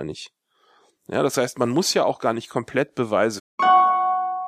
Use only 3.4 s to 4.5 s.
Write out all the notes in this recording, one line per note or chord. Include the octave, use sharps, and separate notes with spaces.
F#5 C#6